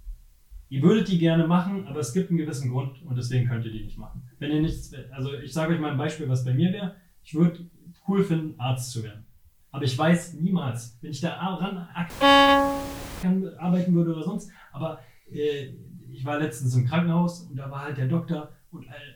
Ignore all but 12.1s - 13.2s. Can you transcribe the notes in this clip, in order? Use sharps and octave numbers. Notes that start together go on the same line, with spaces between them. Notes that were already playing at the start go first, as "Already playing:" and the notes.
C#4